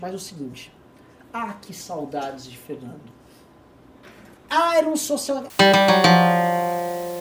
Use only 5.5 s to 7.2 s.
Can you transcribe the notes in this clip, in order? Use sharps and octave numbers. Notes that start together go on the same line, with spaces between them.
G3
G3
F#3
F3